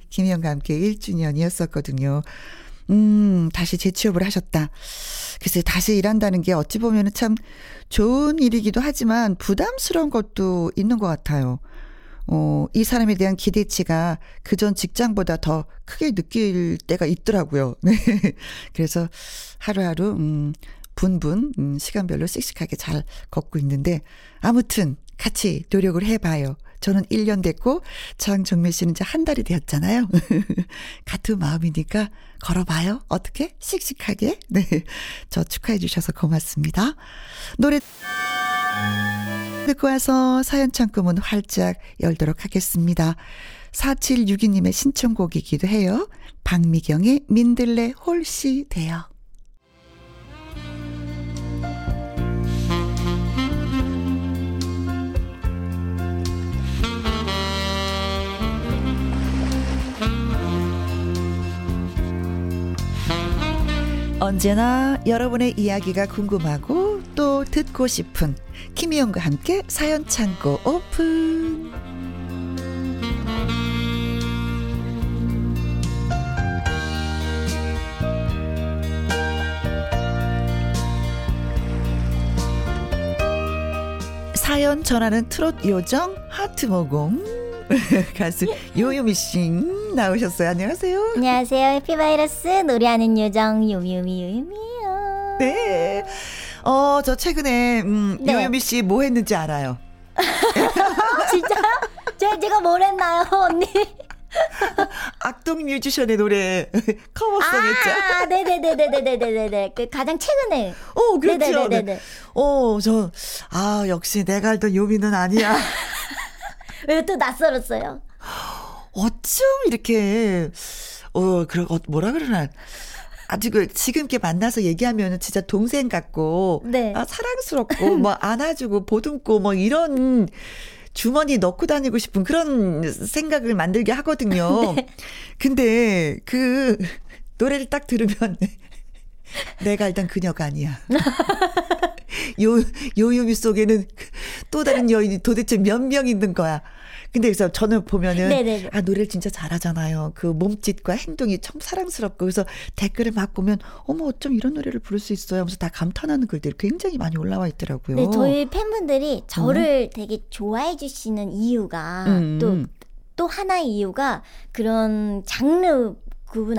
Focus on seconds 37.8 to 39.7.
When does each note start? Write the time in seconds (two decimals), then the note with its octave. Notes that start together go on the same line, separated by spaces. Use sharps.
38.03 F#5 D6 G6 A6
38.71 G#2 G#5 A6
39.25 E4 D5